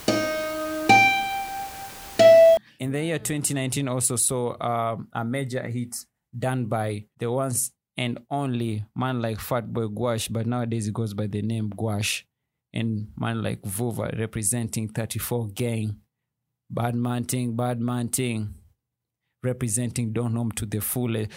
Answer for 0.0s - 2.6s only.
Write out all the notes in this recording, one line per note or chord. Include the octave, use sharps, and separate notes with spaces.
D#4
G5
E5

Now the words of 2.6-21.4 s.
In the year 2019, also saw um, a major hit done by the once and only man like Fatboy Gwash, but nowadays he goes by the name Gwash, and man like Vuva representing 34 Gang, Bad Man Ting, Bad Man Ting, representing Don Home to the full.